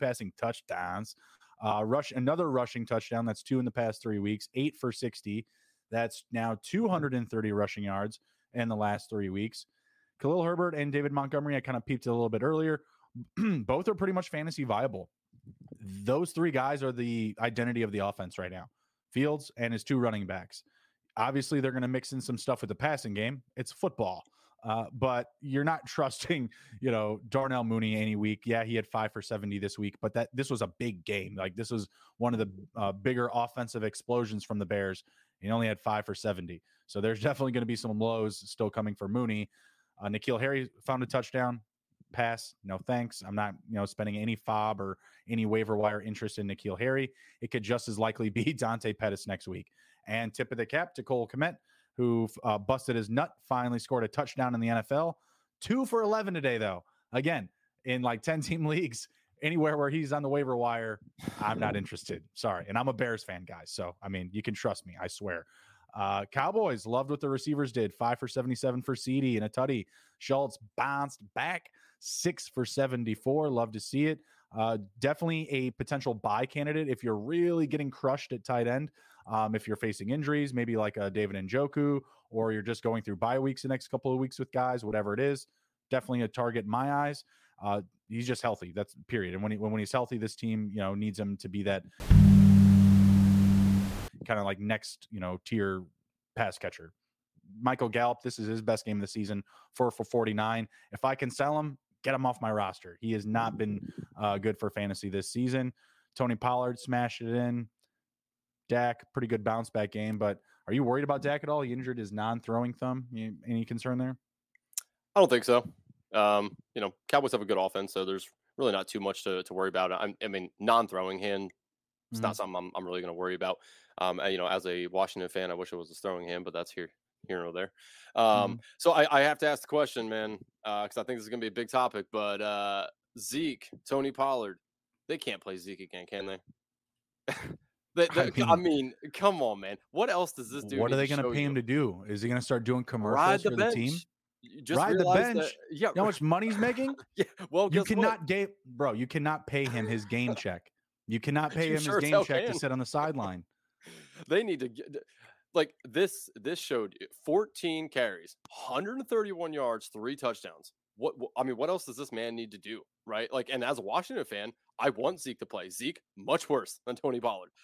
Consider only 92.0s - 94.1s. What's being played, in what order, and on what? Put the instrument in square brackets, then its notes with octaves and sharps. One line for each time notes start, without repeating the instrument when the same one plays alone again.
[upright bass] G2 D#3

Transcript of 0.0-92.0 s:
passing touchdowns. Uh, rush another rushing touchdown. That's two in the past three weeks. Eight for 60. That's now 230 rushing yards in the last three weeks. Khalil Herbert and David Montgomery, I kind of peeped a little bit earlier. Both are pretty much fantasy viable. Those three guys are the identity of the offense right now Fields and his two running backs. Obviously, they're going to mix in some stuff with the passing game. It's football. Uh, but you're not trusting, you know, Darnell Mooney any week. Yeah, he had five for 70 this week, but that this was a big game. Like this was one of the uh, bigger offensive explosions from the Bears. He only had five for 70. So there's definitely going to be some lows still coming for Mooney. Uh, N'Keal Harry found a touchdown pass. No thanks. I'm not, you know, spending any fob or any waiver wire interest in N'Keal Harry. It could just as likely be Dante Pettis next week. And tip of the cap to Cole Kmet, who uh, busted his nut, finally scored a touchdown in the NFL. Two for 11 today, though. Again, in like 10 team leagues, anywhere where he's on the waiver wire, I'm not interested. Sorry. And I'm a Bears fan, guys. So, I mean, you can trust me. I swear. Uh, Cowboys loved what the receivers did. Five for 77 for CD and a tutty. Schultz bounced back six for 74. Love to see it. Uh, definitely a potential buy candidate if you're really getting crushed at tight end. Um, if you're facing injuries, maybe like a David Njoku, or you're just going through bye weeks the next couple of weeks with guys, whatever it is, definitely a target in my eyes. Uh, he's just healthy. That's period. And when he, when, he's healthy, this team, you know, needs him to be that